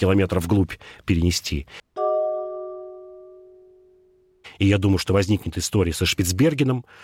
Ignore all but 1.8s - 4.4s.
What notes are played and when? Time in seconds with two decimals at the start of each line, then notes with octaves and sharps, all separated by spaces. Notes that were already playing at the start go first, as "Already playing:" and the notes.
1.96 F#4 G#4 D#5 F#5 D6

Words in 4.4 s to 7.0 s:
И я думаю, что возникнет история со Шпицбергеном,